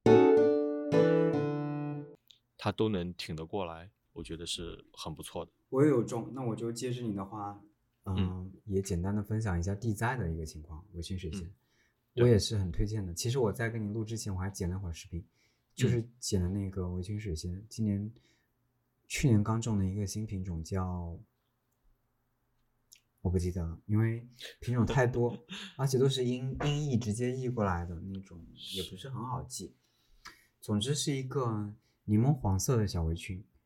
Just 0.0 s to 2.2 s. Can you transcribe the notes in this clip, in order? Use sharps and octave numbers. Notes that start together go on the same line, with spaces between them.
C#4 D#4 F#4 G#4 A4
D4
E3 D4 A4 B4
D3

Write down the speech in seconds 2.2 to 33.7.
它都能挺得过来，我觉得是很不错的。我也有种，那我就接着你的话，嗯，嗯也简单的分享一下地栽的一个情况，围裙水仙，嗯我也是很推荐的。其实我在跟你录之前，我还剪了会儿视频，就是剪的那个围裙水仙，今年去年刚种的一个新品种叫。我不记得了，因为品种太多，而且都是音音译直接译过来的那种，也不是很好记。总之是一个柠檬黄色的小围裙，